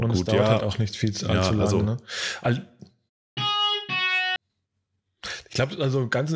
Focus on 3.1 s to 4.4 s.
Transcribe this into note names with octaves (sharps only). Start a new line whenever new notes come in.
G#4
F#4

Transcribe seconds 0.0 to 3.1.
und gut. Es dauert ja, halt auch nicht viel allzu ja, lange. Also, ne?